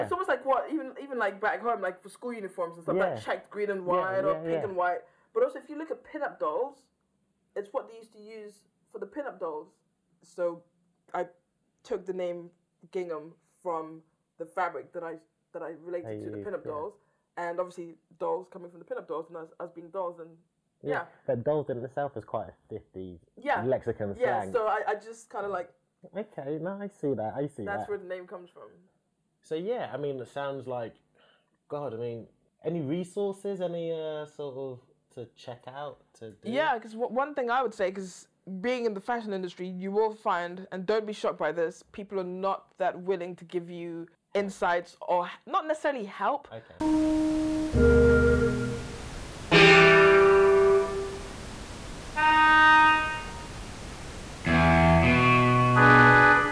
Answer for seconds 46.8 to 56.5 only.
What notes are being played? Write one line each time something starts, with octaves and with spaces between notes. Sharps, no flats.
D#4
D2 B2 G#3 A#4
E3 G3 G4
D#4
E2
B2
D4 G#4 B4